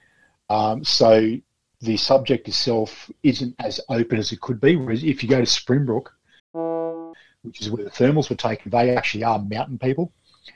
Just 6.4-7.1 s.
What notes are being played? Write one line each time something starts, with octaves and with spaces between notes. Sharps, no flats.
E3